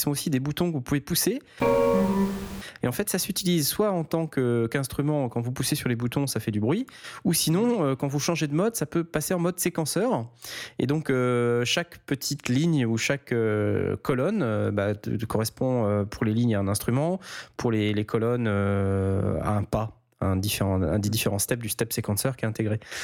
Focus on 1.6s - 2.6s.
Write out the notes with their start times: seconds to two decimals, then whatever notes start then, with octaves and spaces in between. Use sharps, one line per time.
1.61 B2 A#4 C#5
1.77 B2
1.93 G3
2.08 G3